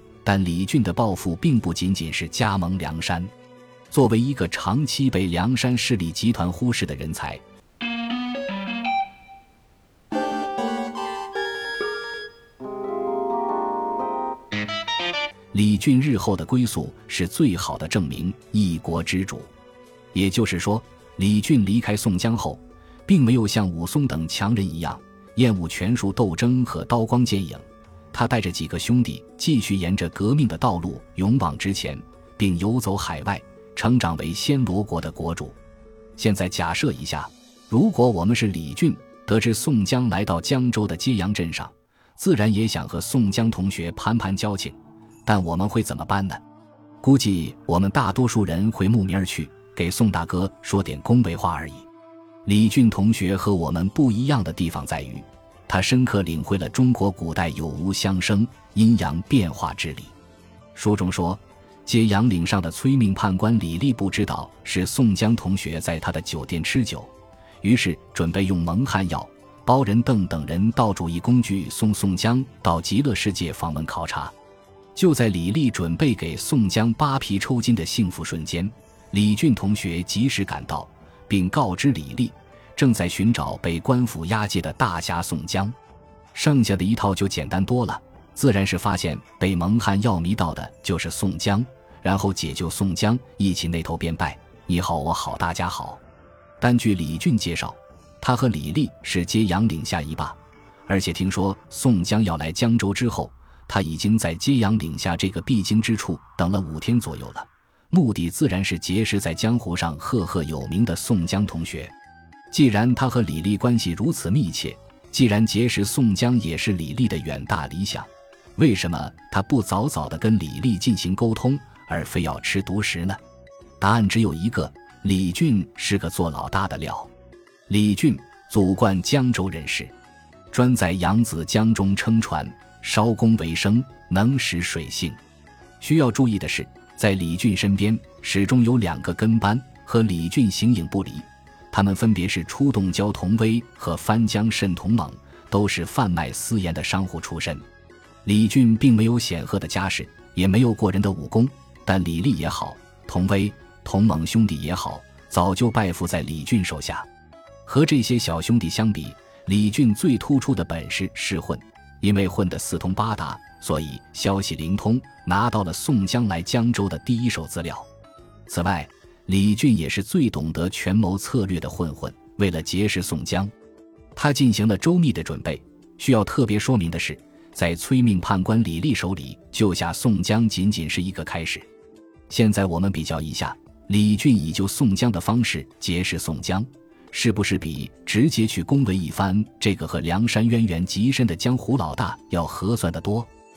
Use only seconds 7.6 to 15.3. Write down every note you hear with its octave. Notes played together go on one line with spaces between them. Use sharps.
A#3
B3
C#5
G3
A#3
G5
A3 D4 D#4 G4 C5 G6
A3 A#3 A4 C#5 F#5 B5
G4 A5 B5 C6
G4 A#4 G#5 G#6 A6
G#4 D6 F6
C3 G#3
F4 E5
A#3
A#3 F#4 G4
G#3 D4 F4 F#4
C4 D#5 E5 G5
G#2
E4
A#4
F3
D4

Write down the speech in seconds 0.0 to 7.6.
但李俊的抱负并不仅仅是加盟梁山。作为一个长期被梁山势力集团忽视的人才，